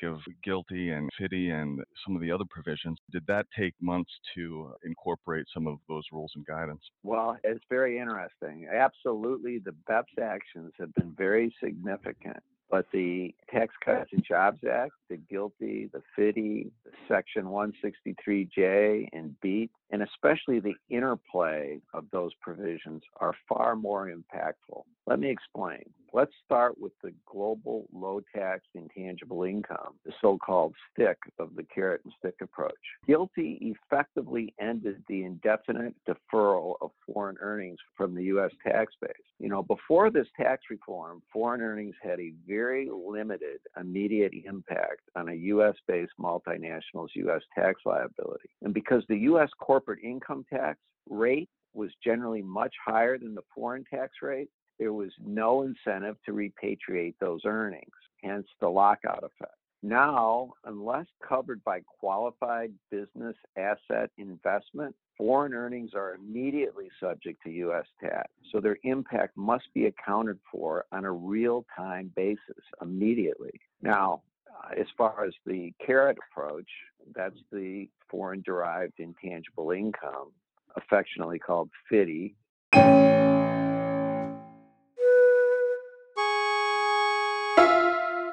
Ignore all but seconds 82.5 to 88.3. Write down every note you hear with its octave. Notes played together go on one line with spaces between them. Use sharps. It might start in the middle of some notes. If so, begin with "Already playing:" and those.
A1 C#4 G5 D#7
B4
G#4 C#6
F4 E5